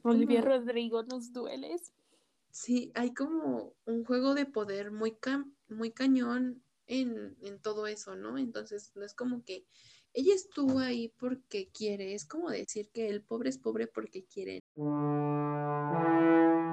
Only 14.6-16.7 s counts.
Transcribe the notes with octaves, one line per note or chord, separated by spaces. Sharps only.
D3
E3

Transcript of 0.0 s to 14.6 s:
Como... Olivia Rodrigo, nos dueles. Sí, hay como un juego de poder muy, ca muy cañón en, en, todo eso, ¿no? Entonces, no es como que ella estuvo ahí porque quiere, es como decir que el pobre es pobre porque quiere,